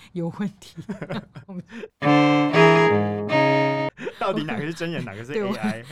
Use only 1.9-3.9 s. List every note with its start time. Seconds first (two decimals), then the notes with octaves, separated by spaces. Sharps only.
2.02 D3 C5
2.52 E3 G#4 A#4
2.90 G#2
3.29 C#3 D#4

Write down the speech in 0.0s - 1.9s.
有问题。嗯、